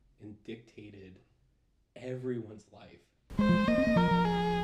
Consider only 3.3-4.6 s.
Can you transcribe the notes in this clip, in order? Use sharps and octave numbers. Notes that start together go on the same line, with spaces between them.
G#3 C5
F3
G#3
A#3 D#5
C4
A#3
F3 A#4
F3
G#4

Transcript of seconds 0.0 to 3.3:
and dictated everyone's life